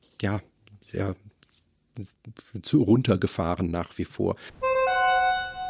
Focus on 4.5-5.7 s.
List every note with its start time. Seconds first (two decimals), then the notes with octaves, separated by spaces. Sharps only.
4.63 C5
4.75 C5
4.87 F#5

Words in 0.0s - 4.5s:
ja, sehr zu runtergefahren nach wie vor.